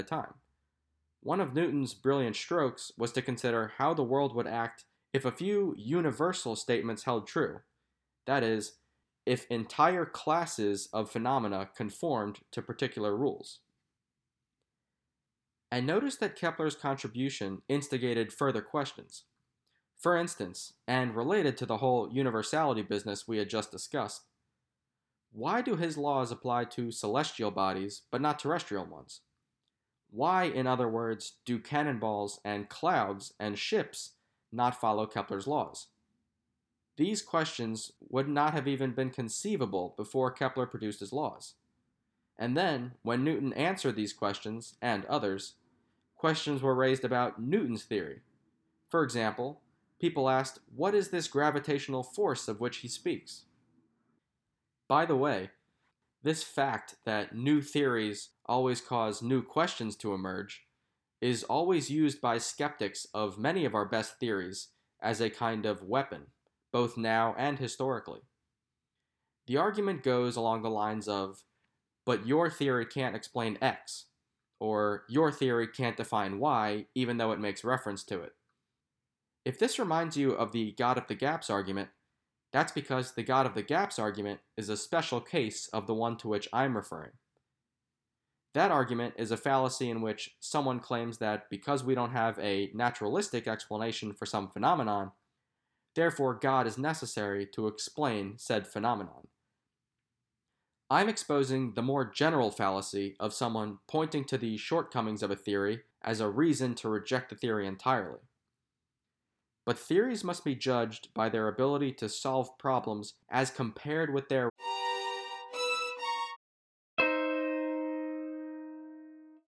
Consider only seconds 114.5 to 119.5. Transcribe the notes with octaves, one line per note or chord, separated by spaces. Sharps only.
G4 B4 A#5
B4 E6
A#5 C#6
D#4 C5 E5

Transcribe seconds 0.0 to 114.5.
a time. One of Newton's brilliant strokes was to consider how the world would act if a few universal statements held true. That is, if entire classes of phenomena conformed to particular rules. And notice that Kepler's contribution instigated further questions. For instance, and related to the whole universality business we had just discussed, why do his laws apply to celestial bodies but not terrestrial ones? Why, in other words, do cannonballs and clouds and ships not follow Kepler's laws? These questions would not have even been conceivable before Kepler produced his laws. And then, when Newton answered these questions, and others, questions were raised about Newton's theory. For example, people asked, What is this gravitational force of which he speaks? By the way, this fact that new theories always cause new questions to emerge is always used by skeptics of many of our best theories as a kind of weapon both now and historically. The argument goes along the lines of, but your theory can't explain X, or your theory can't define Y, even though it makes reference to it. If this reminds you of the God of the Gaps argument, that's because the God of the Gaps argument is a special case of the one to which I'm referring. That argument is a fallacy in which someone claims that because we don't have a naturalistic explanation for some phenomenon, Therefore, God is necessary to explain said phenomenon. I'm exposing the more general fallacy of someone pointing to the shortcomings of a theory as a reason to reject the theory entirely. But theories must be judged by their ability to solve problems as compared with their